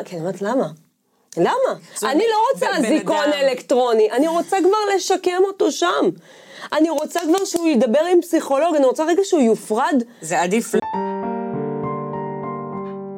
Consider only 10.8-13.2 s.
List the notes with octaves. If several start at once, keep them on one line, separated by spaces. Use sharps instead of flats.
A5
G3 A#5
A#3
D3
D3 C6
G3 A#5
A#3 C6
G3 C6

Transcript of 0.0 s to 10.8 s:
כן, אמרת למה? למה? אני לא רוצה אזיקון אלקטרוני, אני רוצה כבר לשקם אותו שם. אני רוצה כבר שהוא ידבר עם פסיכולוג, אני רוצה רגע שהוא יופרד זה עדיף לא.